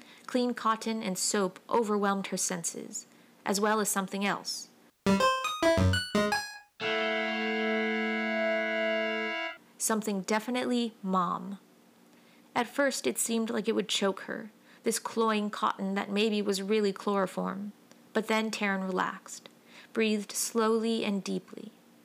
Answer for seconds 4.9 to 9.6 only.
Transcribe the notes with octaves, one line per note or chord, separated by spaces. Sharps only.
G3
C5
D#6
E4
F#2
F#6
G#3
G#5
A3 E4 F5 F#5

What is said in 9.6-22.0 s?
Something definitely Mom. At first, it seemed like it would choke her, this cloying cotton that maybe was really chloroform. But then Taryn relaxed breathed slowly and deeply,